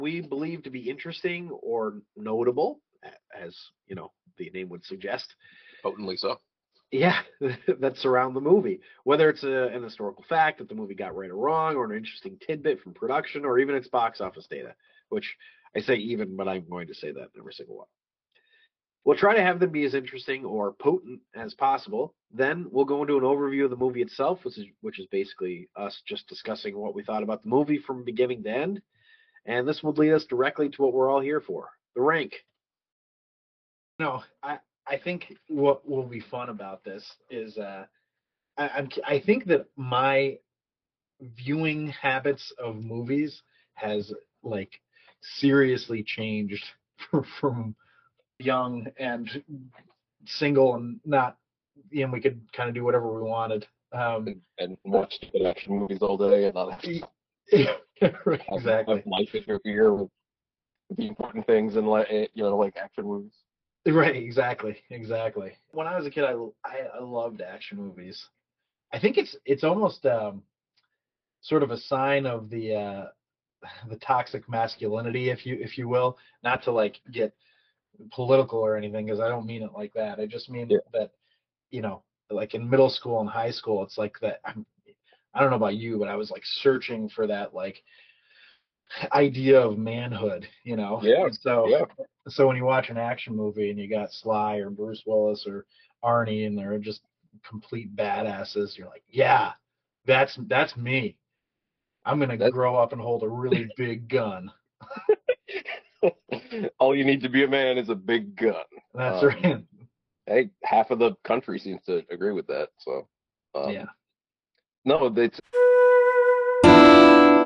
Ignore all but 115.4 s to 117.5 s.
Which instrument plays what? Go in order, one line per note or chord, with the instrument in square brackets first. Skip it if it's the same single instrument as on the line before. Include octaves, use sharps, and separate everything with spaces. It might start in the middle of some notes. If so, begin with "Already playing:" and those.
[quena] B4
[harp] B3 F4 [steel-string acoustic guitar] D4 [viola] E4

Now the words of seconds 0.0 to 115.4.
we believe to be interesting or notable, as you know the name would suggest. Potently so. Yeah, that surround the movie. Whether it's a, an historical fact that the movie got right or wrong, or an interesting tidbit from production, or even its box office data, which I say even, but I'm going to say that in every single one. We'll try to have them be as interesting or potent as possible. Then we'll go into an overview of the movie itself, which is which is basically us just discussing what we thought about the movie from beginning to end. And this will lead us directly to what we're all here for, the rank. No, I I think what will be fun about this is uh, I, I'm I think that my viewing habits of movies has like seriously changed from young and single and not you know we could kind of do whatever we wanted. Um and, and watch action movies all day and not have, right, exactly. Have life interfere with the important things and like you know like action movies. Right exactly exactly. When i was a kid i i, I loved action movies. I think it's it's almost um sort of a sign of the uh the toxic masculinity if you if you will. Not to like get political or anything because I don't mean it like that. I just mean Yeah. that you know, like in middle school and high school, it's like that. I'm, I don't know about you, but I was like searching for that like idea of manhood, you know. Yeah, And so yeah. so when you watch an action movie and you got Sly or Bruce Willis or Arnie and they're just complete badasses, you're like, yeah, that's that's me. I'm gonna That's- grow up and hold a really big gun. all you need to be a man is a big gun That's Um, right. hey half of the country seems to agree with that so um, yeah. No, it's